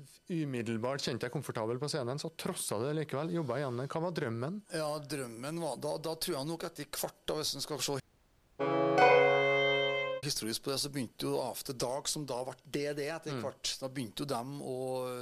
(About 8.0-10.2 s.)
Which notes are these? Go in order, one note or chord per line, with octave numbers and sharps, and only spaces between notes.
C#3 E3
B4 C5 F#5